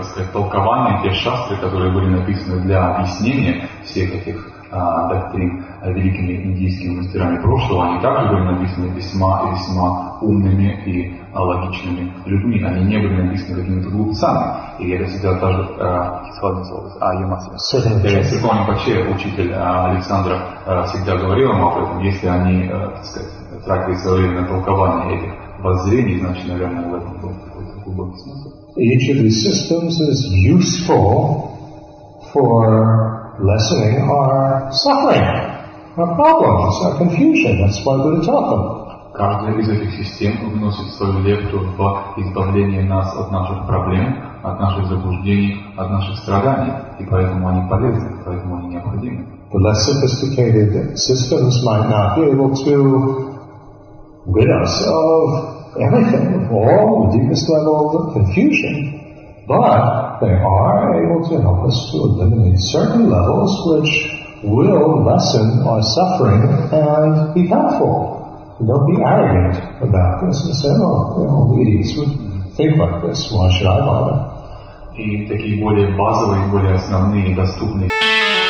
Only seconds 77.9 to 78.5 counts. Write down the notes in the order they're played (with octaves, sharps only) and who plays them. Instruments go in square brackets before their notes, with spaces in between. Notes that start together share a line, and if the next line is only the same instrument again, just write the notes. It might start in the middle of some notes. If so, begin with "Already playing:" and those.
Already playing: [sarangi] A4
[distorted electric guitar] A3
G#3
F#3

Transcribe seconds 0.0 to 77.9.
так сказать, толкования, те шастры, которые были написаны для объяснения всех этих а, доктрин великими индийскими мастерами прошлого, они также были написаны весьма и весьма умными и а, логичными людьми. Они не были написаны какими-то глупцами. И это всегда также а, Ямаса. Сиркони Паче, учитель а, Александра, а, всегда говорил ему об этом. Если они, так сказать, тратили свое время на толкование этих воззрений, значит, наверное, в этом был какой-то глубокий смысл. Each of these systems is useful for lessening our suffering, our problems, our confusion. That's why Buddha taught them. Каждая из этих систем вносит свою лепту в избавление нас от наших проблем, от наших заблуждений, от наших страданий, и поэтому они полезны, поэтому они необходимы. The less sophisticated systems might not be able to rid us of everything, of all the deepest level of confusion. But they are able to help us to eliminate certain levels which will lessen our suffering and be helpful. Don't be arrogant about this and say, oh, you know, the idiots would think like this. Why should I bother? И такие более базовые, более основные доступные